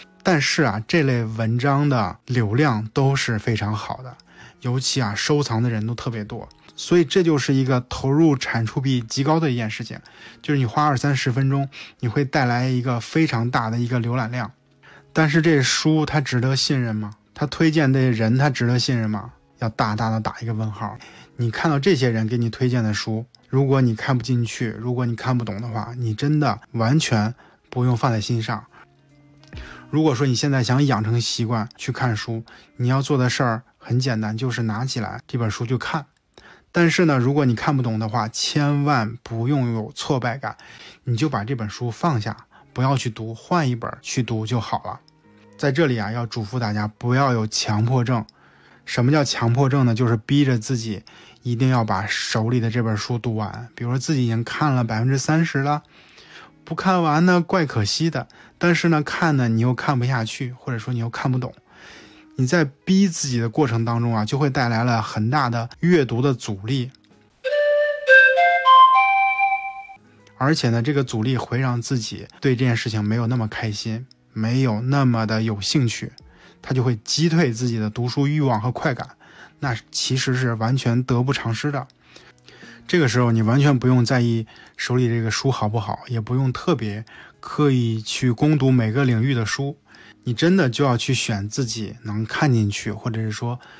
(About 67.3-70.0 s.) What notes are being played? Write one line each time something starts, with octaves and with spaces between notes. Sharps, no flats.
C5
D5
C5
F5
C6
G5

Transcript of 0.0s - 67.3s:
但是啊，这类文章的流量都是非常好的，尤其啊收藏的人都特别多。所以这就是一个投入产出比极高的一件事情，就是你花二三十分钟，你会带来一个非常大的一个浏览量。但是这书它值得信任吗？他推荐的人他值得信任吗？要大大的打一个问号。你看到这些人给你推荐的书，如果你看不进去，如果你看不懂的话，你真的完全不用放在心上。如果说你现在想养成习惯去看书，你要做的事儿很简单，就是拿起来这本书就看。但是呢，如果你看不懂的话，千万不用有挫败感，你就把这本书放下，不要去读，换一本去读就好了。在这里啊，要嘱咐大家不要有强迫症。什么叫强迫症呢？就是逼着自己一定要把手里的这本书读完。比如说自己已经看了百分之三十了，不看完呢，怪可惜的。但是呢，看呢你又看不下去，或者说你又看不懂。你在逼自己的过程当中啊，就会带来了很大的阅读的阻力，